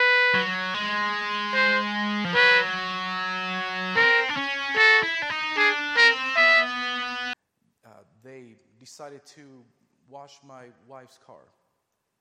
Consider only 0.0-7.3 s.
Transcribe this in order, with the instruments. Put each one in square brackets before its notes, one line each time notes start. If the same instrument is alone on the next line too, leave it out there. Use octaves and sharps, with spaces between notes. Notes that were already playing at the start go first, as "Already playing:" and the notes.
Already playing: [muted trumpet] B4
[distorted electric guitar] F#3
G#3
[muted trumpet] C5
[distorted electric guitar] F3
[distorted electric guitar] F#3 [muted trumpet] B4
[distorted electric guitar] C4 [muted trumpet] A#4
[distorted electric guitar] D4
C#4
[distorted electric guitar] F#4 [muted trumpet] A4
[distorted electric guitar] E4
D4
D#4
[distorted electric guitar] D4 [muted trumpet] G#4
[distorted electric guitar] C4 [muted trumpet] A#4
[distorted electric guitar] B3 [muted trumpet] E5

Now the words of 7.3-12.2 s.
uh, they decided to wash my wife's car.